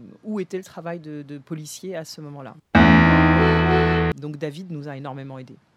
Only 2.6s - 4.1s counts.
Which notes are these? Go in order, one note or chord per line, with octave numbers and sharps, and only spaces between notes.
E2 A3 C#4
C4 D#4
F#4 A4
F#4 A4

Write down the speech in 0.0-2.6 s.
où était le travail de, de policier à ce moment-là.